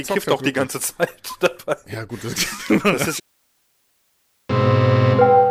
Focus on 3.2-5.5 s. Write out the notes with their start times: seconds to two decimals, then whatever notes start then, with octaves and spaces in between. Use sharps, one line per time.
4.49 G#2 B2 C4
5.19 B4 G5